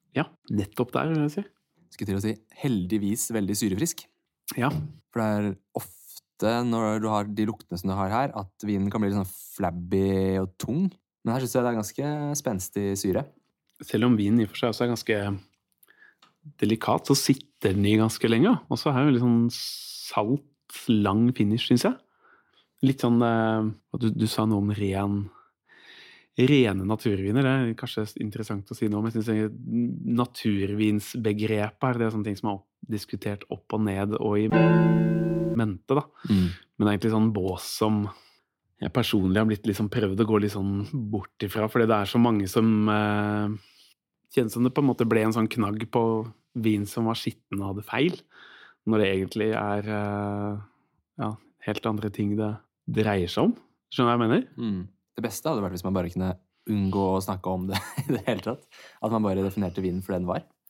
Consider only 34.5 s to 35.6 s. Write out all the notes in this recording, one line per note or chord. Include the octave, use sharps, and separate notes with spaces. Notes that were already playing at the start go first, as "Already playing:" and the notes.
E3 A3 E4 F4 C#5